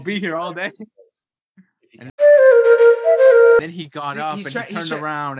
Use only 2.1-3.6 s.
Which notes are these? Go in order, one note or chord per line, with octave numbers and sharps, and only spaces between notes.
D5
C5
A#4
A#4
A#4
E5
C5
A#4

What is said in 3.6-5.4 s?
then he got See, up and try- he turned try- around